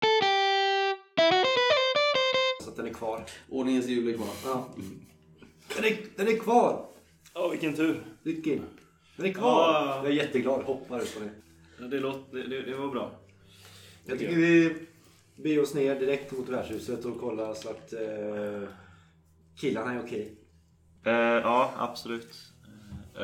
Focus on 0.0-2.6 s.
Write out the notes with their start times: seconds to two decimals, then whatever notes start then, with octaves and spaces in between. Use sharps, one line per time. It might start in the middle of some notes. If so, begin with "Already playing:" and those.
0.03 A4
0.22 G4
1.18 E4
1.32 F#4
1.44 C5
1.57 B4
1.70 D5
1.77 C5
1.96 D5
2.15 C5
2.34 C5